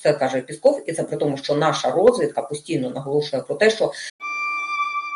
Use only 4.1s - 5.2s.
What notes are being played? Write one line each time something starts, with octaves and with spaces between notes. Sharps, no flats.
D6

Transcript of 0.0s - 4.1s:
Це каже Пісков, і це при тому, що наша розвідка постійно наголошує про те, що